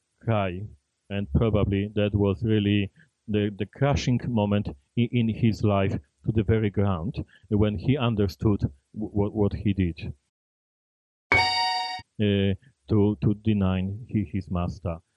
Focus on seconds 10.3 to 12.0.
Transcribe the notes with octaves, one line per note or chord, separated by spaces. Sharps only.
F#5 A#5 C#7